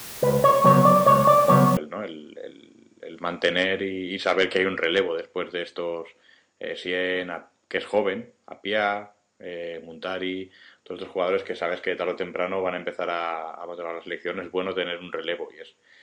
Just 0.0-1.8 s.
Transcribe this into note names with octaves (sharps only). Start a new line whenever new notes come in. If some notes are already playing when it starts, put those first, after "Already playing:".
C#2 B4
C#5
C#3 F#3 B3 C#5
D5
C#2 C#5
D5
C#3 F#3 B3 C#5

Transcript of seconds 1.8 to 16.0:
el, ¿no? el, mantener y, saber que hay un relevo después de estos 100, eh, que es joven, Apia, eh, Muntari, todos estos jugadores que sabes que tarde o temprano van a empezar a, a bater a la selección. Es bueno tener un relevo y es